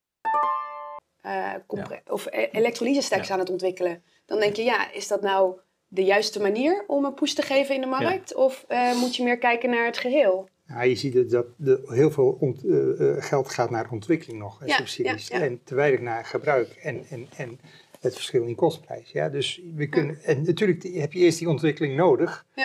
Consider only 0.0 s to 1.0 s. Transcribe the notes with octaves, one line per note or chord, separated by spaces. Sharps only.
A5
D5
C6